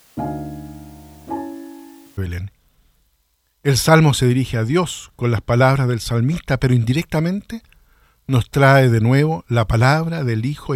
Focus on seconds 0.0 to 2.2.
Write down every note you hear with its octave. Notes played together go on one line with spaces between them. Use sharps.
D2 D#4 D#5 F5 G#5
C#4 E4 C#5 G#5 A5